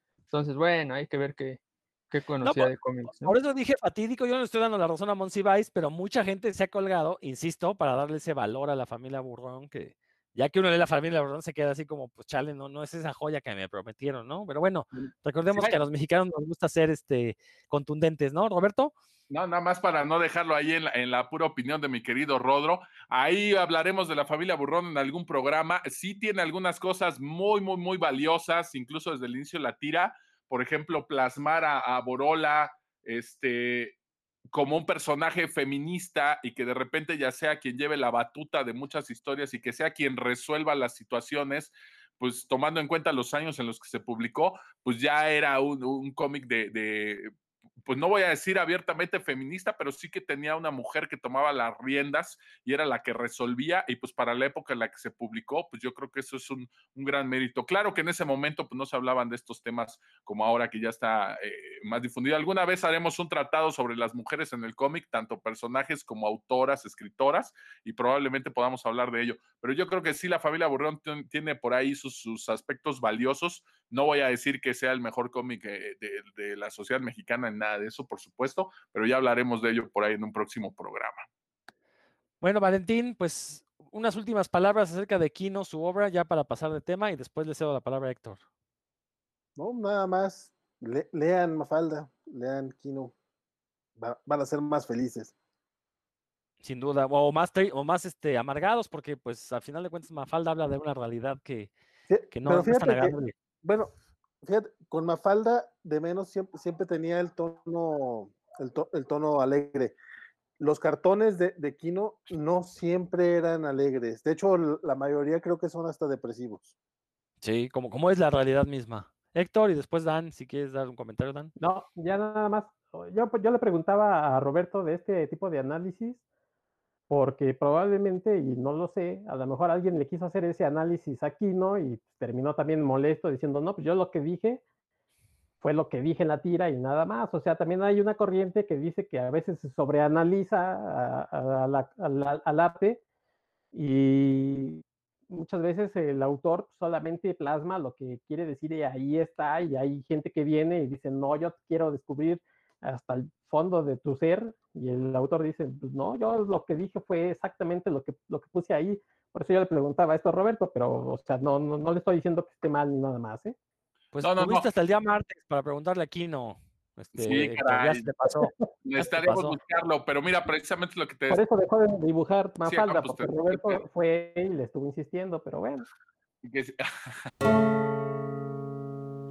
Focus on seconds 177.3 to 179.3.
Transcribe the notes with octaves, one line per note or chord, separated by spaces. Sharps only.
C#3 A3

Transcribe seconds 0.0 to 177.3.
Entonces, bueno, hay que ver qué, que conocía de cómics. Por eso dije fatídico, yo no estoy dando la razón a Monsiváis, pero mucha gente se ha colgado, insisto, para darle ese valor a la familia Burrón, que ya que uno lee la familia Burrón se queda así como, pues chale, no, no es esa joya que me prometieron, ¿no? Pero bueno, mm. recordemos que a los mexicanos nos gusta ser este, contundentes, ¿no, Roberto? No, nada más para no dejarlo ahí en la, en la, pura opinión de mi querido Rodro. Ahí hablaremos de la familia Burrón en algún programa. Sí tiene algunas cosas muy, muy, muy valiosas, incluso desde el inicio de la tira por ejemplo, plasmar a, Borola este, como un personaje feminista y que de repente ya sea quien lleve la batuta de muchas historias y que sea quien resuelva las situaciones, pues tomando en cuenta los años en los que se publicó, pues ya era un, cómic de, pues no voy a decir abiertamente feminista, pero sí que tenía una mujer que tomaba las riendas y era la que resolvía y pues para la época en la que se publicó, pues yo creo que eso es un, gran mérito. Claro que en ese momento pues no se hablaban de estos temas como ahora que ya está eh, más difundido. Alguna vez haremos un tratado sobre las mujeres en el cómic, tanto personajes como autoras, escritoras, y probablemente podamos hablar de ello. Pero yo creo que sí, la familia Burrón tiene por ahí sus, sus aspectos valiosos. No voy a decir que sea el mejor cómic eh, de, de la sociedad mexicana nada de eso, por supuesto, pero ya hablaremos de ello por ahí en un próximo programa. Bueno, Valentín, pues unas últimas palabras acerca de Kino, su obra, ya para pasar de tema y después le cedo la palabra a Héctor. No, nada más. Lean Mafalda, lean Kino. van a ser más felices. Sin duda, o más, o más este, amargados, porque pues al final de cuentas Mafalda habla de una realidad que, no, es tan agradable. bueno, fíjate, con Mafalda de menos siempre, siempre tenía el tono, el, tono alegre. Los cartones de, de, Kino no siempre eran alegres. De hecho, la mayoría creo que son hasta depresivos. Sí, como, como es la realidad misma. Héctor, y después Dan, si quieres dar un comentario, Dan. No, ya nada más. Yo, yo le preguntaba a Roberto de este tipo de análisis porque probablemente, y no lo sé, a lo mejor alguien le quiso hacer ese análisis aquí, ¿no? Y terminó también molesto diciendo, no, pues yo lo que dije fue lo que dije en la tira y nada más. O sea, también hay una corriente que dice que a veces se sobreanaliza al arte Y muchas veces el autor solamente plasma lo que quiere decir y ahí está, y hay gente que viene y dice, no, yo quiero descubrir hasta el fondo de tu ser, y el autor dice, pues no, yo lo que dije fue exactamente lo que, lo que puse ahí, por eso yo le preguntaba esto a Roberto, pero, o sea, no, no, no le estoy diciendo que esté mal ni nada más, ¿eh? Pues no, tuviste hasta el día martes para preguntarle a Kino. Este, sí, caray. te pasó. Necesitaríamos buscarlo, pero mira, precisamente lo que te... Por eso dejó de dibujar más falda, porque Roberto fue y le estuvo insistiendo, pero bueno.